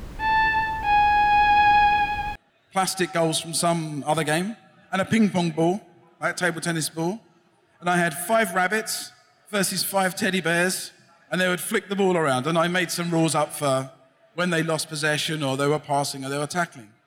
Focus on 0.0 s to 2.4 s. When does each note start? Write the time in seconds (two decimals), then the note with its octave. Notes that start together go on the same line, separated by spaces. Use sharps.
0.21 A5
0.84 G#5